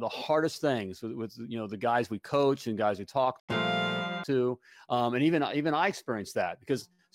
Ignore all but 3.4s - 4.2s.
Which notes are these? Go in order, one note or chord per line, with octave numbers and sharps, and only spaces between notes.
A#2 F3 G3 A3 F5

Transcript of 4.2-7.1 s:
to. Um, and even even I experienced that because